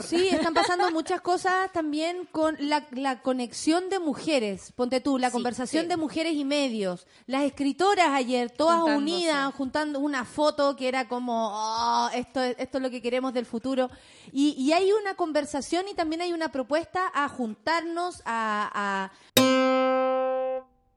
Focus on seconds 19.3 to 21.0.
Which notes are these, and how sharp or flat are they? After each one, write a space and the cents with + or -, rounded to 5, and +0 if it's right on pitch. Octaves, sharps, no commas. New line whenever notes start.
C4 -10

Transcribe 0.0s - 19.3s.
sí, están pasando muchas cosas también con la, la conexión de mujeres. Ponte tú, la Sí, conversación sí. de mujeres y medios. Las escritoras ayer, todas Juntándose. unidas, juntando una foto que era como, "Oh, esto, es- esto es lo que queremos del futuro. Y, y hay una conversación y también hay una propuesta a juntarnos, a, a,